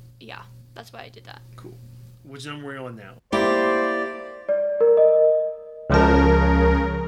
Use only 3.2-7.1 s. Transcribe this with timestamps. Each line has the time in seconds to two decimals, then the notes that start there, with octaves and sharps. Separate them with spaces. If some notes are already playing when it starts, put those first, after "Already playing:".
3.33 A#3 E4 G4 C5 D5
4.49 D5
4.81 A#4
4.97 D#5
5.90 C#2 C#3 F3 A#4 A5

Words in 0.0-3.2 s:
yeah, that's why I did that. Cool. Which number are we on now?